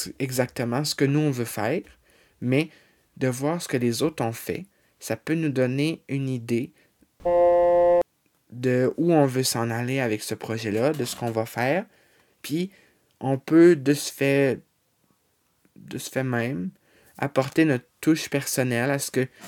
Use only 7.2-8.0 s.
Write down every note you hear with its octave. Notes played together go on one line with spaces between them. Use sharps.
F3